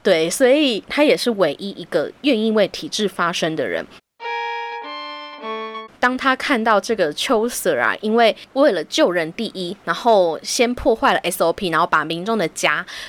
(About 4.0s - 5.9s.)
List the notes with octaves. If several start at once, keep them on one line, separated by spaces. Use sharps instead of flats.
A#4 G#5
D4 C6
A3 C#6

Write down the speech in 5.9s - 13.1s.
当他看到这个秋 Sir 啊，因为为了救人第一，然后先破坏了 SOP，然后把民众的家